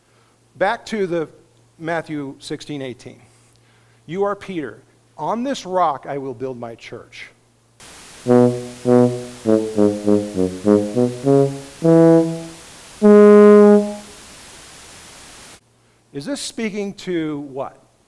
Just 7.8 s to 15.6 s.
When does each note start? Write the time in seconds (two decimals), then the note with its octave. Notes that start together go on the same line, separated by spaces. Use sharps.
8.28 B2
8.87 B2
9.46 A2
9.77 G#2
10.06 G#2
10.36 F#2
10.65 G#2
10.96 B2
11.25 C#3
11.84 E3
13.04 G#3